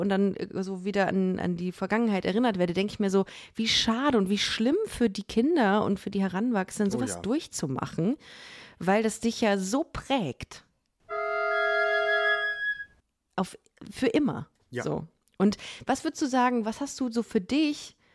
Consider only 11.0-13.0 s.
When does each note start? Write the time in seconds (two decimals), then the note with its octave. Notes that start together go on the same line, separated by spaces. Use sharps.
11.10 G#4 E5 F5
11.51 G#6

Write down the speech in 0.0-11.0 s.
und dann so wieder an, an die Vergangenheit erinnert werde, denke ich mir so, wie schade und wie schlimm für die Kinder und für die Heranwachsenden, sowas oh ja. durchzumachen, weil das dich ja so prägt.